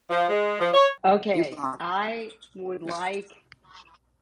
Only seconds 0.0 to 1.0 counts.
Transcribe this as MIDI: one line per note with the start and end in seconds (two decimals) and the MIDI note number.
0.10 0.27 53
0.29 0.56 56
0.59 0.69 53
0.73 0.87 73